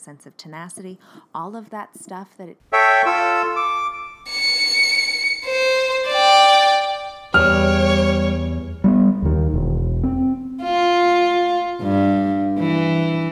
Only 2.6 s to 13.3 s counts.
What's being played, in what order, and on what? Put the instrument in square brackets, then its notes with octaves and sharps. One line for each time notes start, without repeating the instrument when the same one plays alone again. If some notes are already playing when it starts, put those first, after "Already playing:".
[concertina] A4 C#5 E5 G5
F4 A4 E6
D6
[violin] C#7
C5
D5 G5
[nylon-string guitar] E2 [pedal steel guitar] G3 [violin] C#5 [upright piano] F6
[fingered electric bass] G3 A#3 B3
D#2 D#3
E1
C4
[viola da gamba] F4
G2
E3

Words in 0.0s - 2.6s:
sense of tenacity, all of that stuff that it